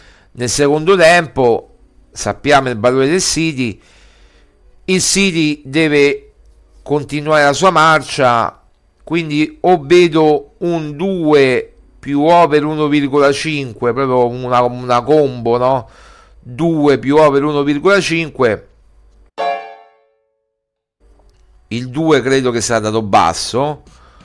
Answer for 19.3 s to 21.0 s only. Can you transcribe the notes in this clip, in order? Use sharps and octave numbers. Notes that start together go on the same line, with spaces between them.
A4 C#5 F5 G5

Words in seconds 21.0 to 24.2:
il 2 credo che sia dato basso